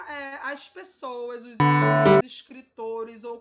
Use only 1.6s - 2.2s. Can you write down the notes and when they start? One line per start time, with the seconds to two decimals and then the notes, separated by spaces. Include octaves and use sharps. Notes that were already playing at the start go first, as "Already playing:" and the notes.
Already playing: D3 B3
1.82 A2
2.06 G3